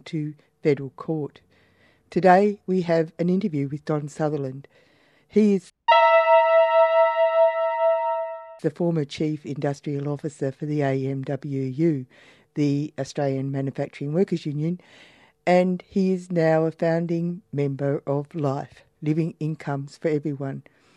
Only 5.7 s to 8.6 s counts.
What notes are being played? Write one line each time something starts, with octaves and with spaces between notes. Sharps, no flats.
E5 A#5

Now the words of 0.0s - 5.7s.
to federal court. Today we have an interview with Don Sutherland. He is